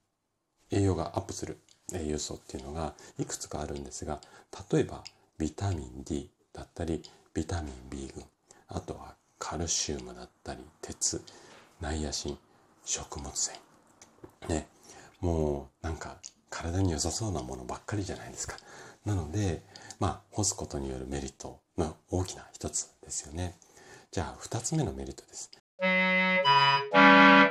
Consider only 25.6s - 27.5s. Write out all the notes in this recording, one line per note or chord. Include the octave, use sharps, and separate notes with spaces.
F#3
C#3 B5
E3 G3 A3 C#4